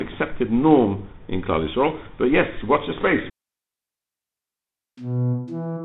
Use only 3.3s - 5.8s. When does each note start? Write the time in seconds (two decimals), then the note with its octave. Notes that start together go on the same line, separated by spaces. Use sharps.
4.99 B2
5.50 E3